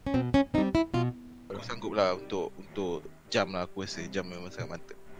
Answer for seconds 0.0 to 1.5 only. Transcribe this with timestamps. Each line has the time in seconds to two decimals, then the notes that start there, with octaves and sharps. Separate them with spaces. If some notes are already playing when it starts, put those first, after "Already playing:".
0.07 C#4
0.14 B2 C4
0.34 C#4
0.54 C4 D#4
0.58 G3
0.75 E4
0.94 B2 F4